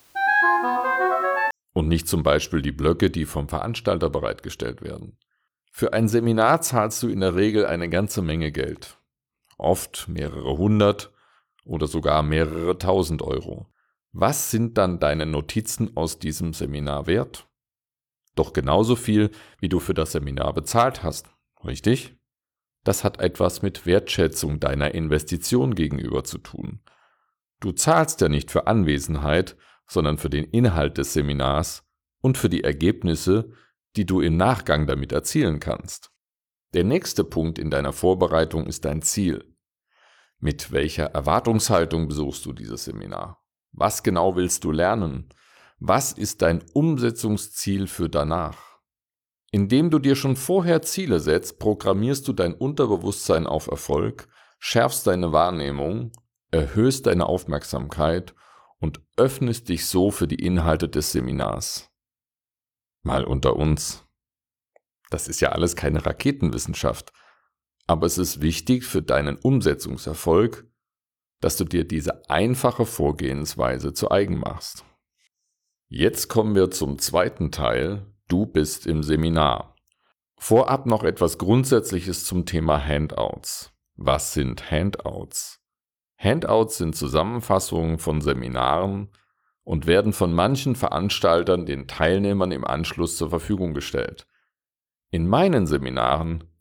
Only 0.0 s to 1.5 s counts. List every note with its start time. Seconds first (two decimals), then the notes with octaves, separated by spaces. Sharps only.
0.16 G5
0.27 G#5
0.43 F4
0.63 B3
0.84 C5
0.99 F#4
1.11 E5
1.23 C#5
1.36 A5